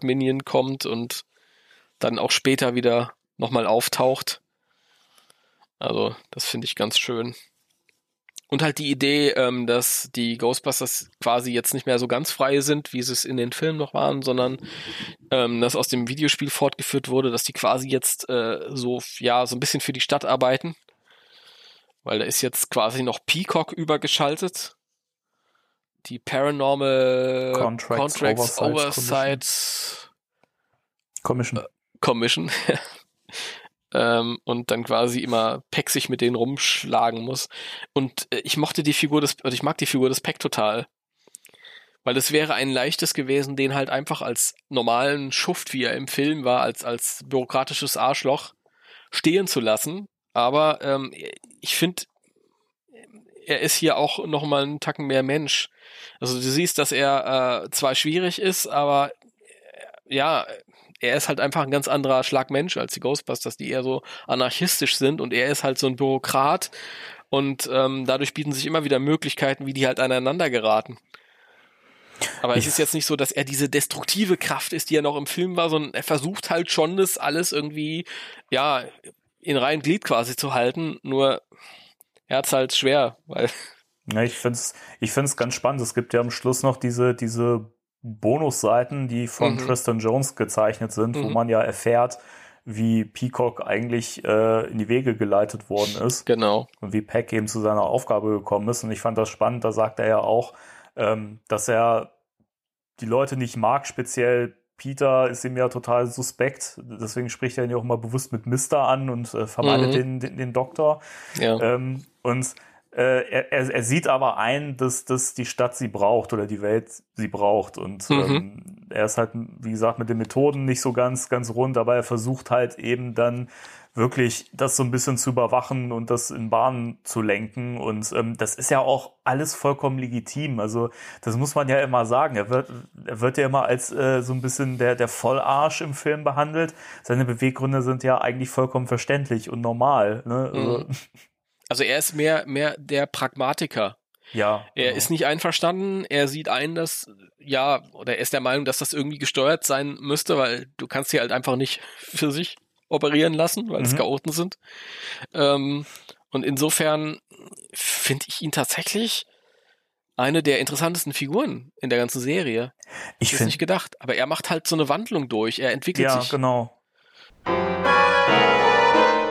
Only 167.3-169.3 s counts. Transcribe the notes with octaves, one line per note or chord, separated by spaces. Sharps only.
F#2 F3 G4
C#4 B4 C#5 D5 G#5 B5
C2 A3 G#4 A#4 F#5
A#4 D5 G5
A3 D#4 B4 C5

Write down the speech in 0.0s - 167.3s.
Minion kommt und dann auch später wieder nochmal auftaucht. Also, das finde ich ganz schön. Und halt die Idee, ähm, dass die Ghostbusters quasi jetzt nicht mehr so ganz frei sind, wie sie es in den Filmen noch waren, sondern ähm, das aus dem Videospiel fortgeführt wurde, dass die quasi jetzt äh, so, ja, so ein bisschen für die Stadt arbeiten. Weil da ist jetzt quasi noch Peacock übergeschaltet. Die Paranormal Contracts Contracts Oversight Oversight Commission. Commission. ähm, und dann quasi immer Peck sich mit denen rumschlagen muss. Und äh, ich mochte die Figur des, oder ich mag die Figur des Peck total. Weil es wäre ein leichtes gewesen, den halt einfach als normalen Schuft, wie er im Film war, als, als bürokratisches Arschloch stehen zu lassen. Aber ähm, ich finde, er ist hier auch noch mal einen Tacken mehr Mensch. Also du siehst, dass er äh, zwar schwierig ist, aber äh, ja, er ist halt einfach ein ganz anderer Schlag Mensch als die Ghostbusters, die eher so anarchistisch sind und er ist halt so ein Bürokrat und ähm, dadurch bieten sich immer wieder Möglichkeiten, wie die halt aneinander geraten. Aber es Ich- ist jetzt nicht so, dass er diese destruktive Kraft ist, die er noch im Film war, sondern er versucht halt schon, das alles irgendwie, ja, in rein Glied quasi zu halten, nur er hat's halt schwer, weil Ja, ich finde es ich find's ganz spannend. Es gibt ja am Schluss noch diese, diese Bonusseiten, die von Mhm. Tristan Jones gezeichnet sind, wo Mhm. man ja erfährt, wie Peacock eigentlich äh, in die Wege geleitet worden ist genau. und wie Peck eben zu seiner Aufgabe gekommen ist. Und ich fand das spannend, da sagt er ja auch, ähm, dass er die Leute nicht mag, speziell Peter ist ihm ja total suspekt, deswegen spricht er ihn ja auch mal bewusst mit Mister an und äh, vermeidet Mhm. den, den, den Doktor. Ja. Ähm, und äh, er, er, sieht aber ein, dass, dass die Stadt sie braucht oder die Welt sie braucht. Und Mhm. ähm, er ist halt, wie gesagt, mit den Methoden nicht so ganz, ganz rund, aber er versucht halt eben dann wirklich das so ein bisschen zu überwachen und das in Bahnen zu lenken. Und ähm, das ist ja auch alles vollkommen legitim. Also das muss man ja immer sagen. Er wird, er wird ja immer als äh, so ein bisschen der, der Vollarsch im Film behandelt. Seine Beweggründe sind ja eigentlich vollkommen verständlich und normal. Ne? Also, Also er ist mehr, mehr der Pragmatiker. Ja. Er genau. ist nicht einverstanden, er sieht ein, dass, ja, oder er ist der Meinung, dass das irgendwie gesteuert sein müsste, weil du kannst sie halt einfach nicht für sich operieren lassen, weil es Mhm. Chaoten sind. Ähm, und insofern finde ich ihn tatsächlich eine der interessantesten Figuren in der ganzen Serie. ich finde nicht gedacht. Aber er macht halt so eine Wandlung durch. Er entwickelt Ja, sich. genau.